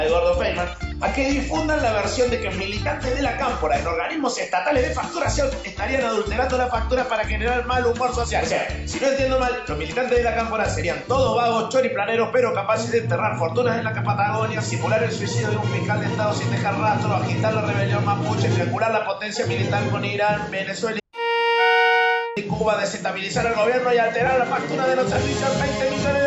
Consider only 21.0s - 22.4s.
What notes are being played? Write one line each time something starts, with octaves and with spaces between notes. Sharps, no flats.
A#4
F#5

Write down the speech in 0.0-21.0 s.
Eduardo Feynman, a que difundan la versión de que militantes de la cámpora en organismos estatales de facturación estarían adulterando la factura para generar mal humor social. O sea, si no entiendo mal, los militantes de la cámpora serían todos vagos, choriplaneros, pero capaces de enterrar fortunas en la Patagonia, simular el suicidio de un fiscal de Estado sin dejar rastro, agitar la rebelión mapuche, triangular la potencia militar con Irán, Venezuela